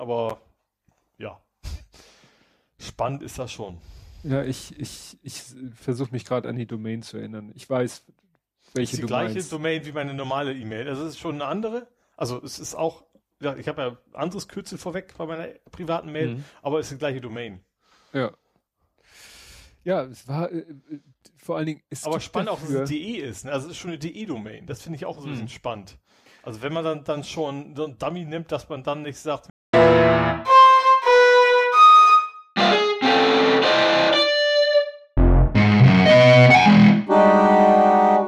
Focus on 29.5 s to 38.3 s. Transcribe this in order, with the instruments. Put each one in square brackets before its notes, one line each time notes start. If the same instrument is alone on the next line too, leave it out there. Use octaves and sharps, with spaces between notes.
[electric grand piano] E2 A#2 E4 B4 E5
[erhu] C5
B4
D#6
[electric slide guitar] G3 A#3 F4 D5 E5
G#4
C4 C#4 G4 A4
D4 E4 C5 D5 D#5
D5
[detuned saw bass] F1
[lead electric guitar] G#2
C2 F#2
B3 D#5
F#5 G#5
E3 G#3
[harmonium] G3 G#3 D4 D#4 F#4 G4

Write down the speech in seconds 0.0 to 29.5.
Aber ja. Spannend ist das schon. Ja, ich, ich, ich versuche mich gerade an die Domain zu erinnern. Ich weiß, welche ist die gleiche meinst. Domain wie meine normale E-Mail. Also es ist schon eine andere. Also es ist auch, ja, ich habe ja anderes Kürzel vorweg bei meiner privaten Mail, Mhm. aber es ist die gleiche Domain. Ja. Ja, es war äh, vor allen Dingen. Es aber spannend auch, dass dafür- es DE ist. Ne? Also es ist schon eine DE-Domain. Das finde ich auch so ein Mhm. bisschen spannend. Also wenn man dann, dann schon so ein Dummy nimmt, dass man dann nicht sagt,